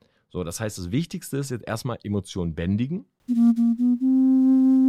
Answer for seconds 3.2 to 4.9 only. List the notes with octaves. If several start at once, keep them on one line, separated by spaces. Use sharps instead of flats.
B3
A#3
A#3
B3
C4